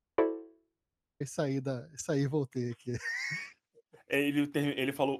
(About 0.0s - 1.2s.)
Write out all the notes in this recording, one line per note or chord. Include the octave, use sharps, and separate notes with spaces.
E4 F#4 A4 C5 D5